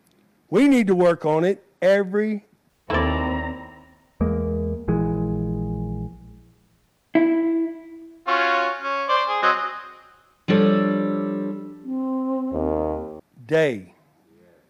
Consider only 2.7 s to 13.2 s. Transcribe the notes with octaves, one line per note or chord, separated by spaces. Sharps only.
D#2 A3 C4 E4 C5 D5 A#5
E2 G#3 A#3
A#1 E3 G#3
E4
C#4 F4 F#4
C#4
C5 D5
G#4
F#3 C4 D#5
F3 G3 D4 A4 C#5
C4
D#2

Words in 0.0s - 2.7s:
We need to work on it every